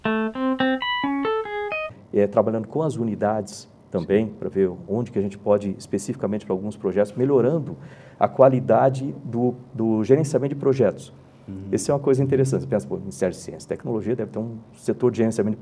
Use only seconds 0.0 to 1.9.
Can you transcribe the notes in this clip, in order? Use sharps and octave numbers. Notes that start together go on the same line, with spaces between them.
A3
C4
C4
B5
C#4
A4
G#4
D#5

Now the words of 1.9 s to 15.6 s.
é, trabalhando com as unidades também, para ver onde que a gente pode, especificamente para alguns projetos, melhorando a qualidade do, do gerenciamento de projetos. Uhum. Essa é uma coisa interessante. Você pensa, pô, Ministério de Ciência e Tecnologia deve ter um setor de gerenciamento de